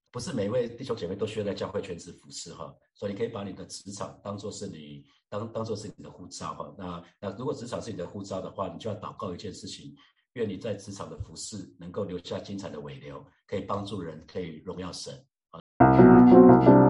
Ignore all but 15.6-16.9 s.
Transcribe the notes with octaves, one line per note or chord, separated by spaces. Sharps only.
C2
B2 F#3
B2
F#3 C4 F#4
C2
C3 G3 D4